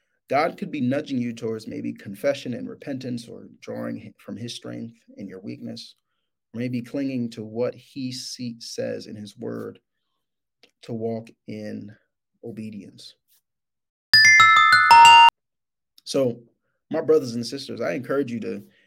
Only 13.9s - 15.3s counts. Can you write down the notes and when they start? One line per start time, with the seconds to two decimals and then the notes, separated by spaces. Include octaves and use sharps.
14.14 A6
14.25 C7
14.40 E6
14.57 D#6
14.73 F#6
14.91 A#5
15.05 F7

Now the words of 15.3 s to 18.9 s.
So, my brothers and sisters, I encourage you to,